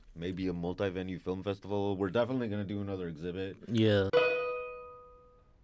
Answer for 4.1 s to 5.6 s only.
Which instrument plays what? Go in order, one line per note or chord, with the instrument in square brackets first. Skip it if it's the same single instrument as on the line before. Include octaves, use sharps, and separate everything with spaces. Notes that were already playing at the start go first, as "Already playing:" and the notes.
[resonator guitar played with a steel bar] B4 D#5